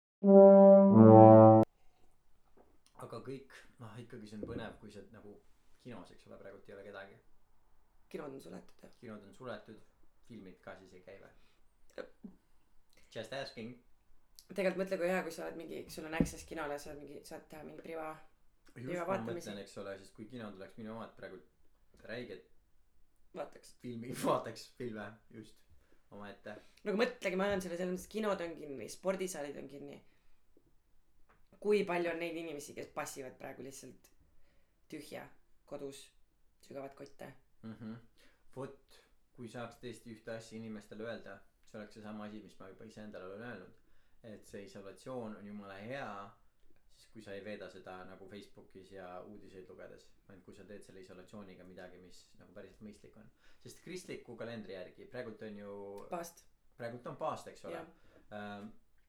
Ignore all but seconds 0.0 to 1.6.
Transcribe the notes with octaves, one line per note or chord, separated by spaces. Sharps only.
G3
A2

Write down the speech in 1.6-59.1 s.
aga kõik noh ikkagi see on põnev kui sa nagu kinos eks ole praegult ei ole kedagi kinod on suletud jah. kinod on suletud filmid ka siis ei käi või just asking tegelikult mõtle, kui hea, kui sa oled mingi, sul on access kinole, sa oled mingi, saad teha mingi priva. just ma mõtlen eks ole siis kui kinod oleks minu omad praegu räiged vaataks. filmi vaataks filme just omaette. nagu mõtlegi, ma olen selle selles mõttes, kinod on kinni, spordisaalid on kinni. kui palju on neid inimesi, kes passivad praegu lihtsalt tühja kodus, sügavad kotte. Mhm. vot, kui saaks tõesti ühte asja inimestele öelda, see oleks seesama asi, mis ma juba iseendale olen öelnud. Et see isolatsioon on jumala hea, siis kui sa ei veeda seda nagu Facebookis ja uudiseid lugedes, vaid kui sa teed selle isolatsiooniga midagi, mis nagu päriselt mõistlik on. sest kristliku kalendri järgi praegult on ju, paast. praegult on paast, eks ole Jah..